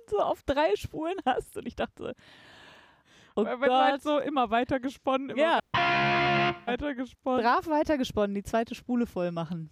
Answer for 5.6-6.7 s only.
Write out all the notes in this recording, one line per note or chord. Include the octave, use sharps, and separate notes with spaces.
C#2 F4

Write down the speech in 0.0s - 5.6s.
so auf drei Spulen hast? Und ich dachte, oh Weil du Gott, halt so immer weiter gesponnen, immer Ja.